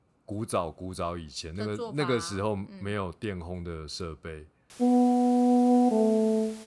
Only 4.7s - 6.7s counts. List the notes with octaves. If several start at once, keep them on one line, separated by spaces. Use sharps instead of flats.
B3
A3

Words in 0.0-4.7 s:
古早古早以前那个那个时候没有电烘的设备，